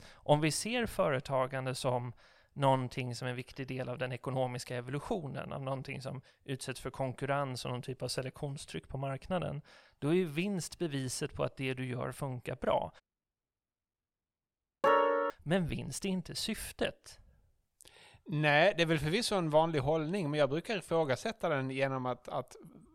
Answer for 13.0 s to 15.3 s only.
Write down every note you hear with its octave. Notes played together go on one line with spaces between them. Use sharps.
D4 A4 A#4 C#5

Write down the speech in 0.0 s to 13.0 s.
Om vi ser företagande som någonting som är en viktig del av den ekonomiska evolutionen, av någonting som utsätts för konkurrens och någon typ av selektionstryck på marknaden, då är ju vinst beviset på att det du gör funkar bra.